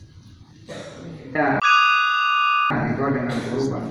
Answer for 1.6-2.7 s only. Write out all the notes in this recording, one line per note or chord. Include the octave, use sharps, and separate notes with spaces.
D6 D#6 F#6 G#6 D#7 F7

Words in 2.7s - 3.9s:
akikoh dengan kurban.